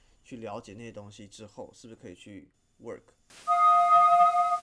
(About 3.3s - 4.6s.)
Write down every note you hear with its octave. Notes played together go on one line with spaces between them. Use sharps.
F5 D#6